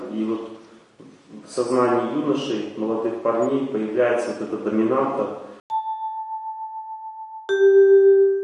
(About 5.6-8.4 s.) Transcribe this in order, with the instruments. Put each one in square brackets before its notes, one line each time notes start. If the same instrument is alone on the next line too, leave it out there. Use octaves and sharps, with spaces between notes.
[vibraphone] A5
G4